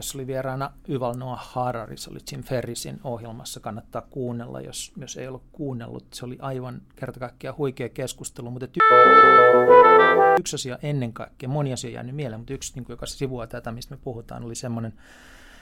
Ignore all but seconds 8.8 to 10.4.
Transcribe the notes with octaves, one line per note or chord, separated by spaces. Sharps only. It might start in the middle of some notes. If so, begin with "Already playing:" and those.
Already playing: A4
B2
C2
C2
B2
B2
F2 B4
F2 A4
E3 G4
E3 G4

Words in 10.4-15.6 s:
yksi asia ennen kaikkea, moni asia jäänyt mieleen, mutta yksi, niin kuin, joka sivua tätä, mistä me puhutaan, oli semmoinen,